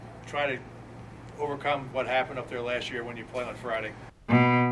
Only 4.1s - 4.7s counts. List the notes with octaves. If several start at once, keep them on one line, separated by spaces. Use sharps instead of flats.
B2